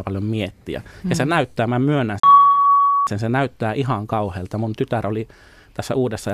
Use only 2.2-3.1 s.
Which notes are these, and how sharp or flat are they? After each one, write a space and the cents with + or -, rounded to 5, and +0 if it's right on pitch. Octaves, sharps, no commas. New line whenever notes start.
C#6 +30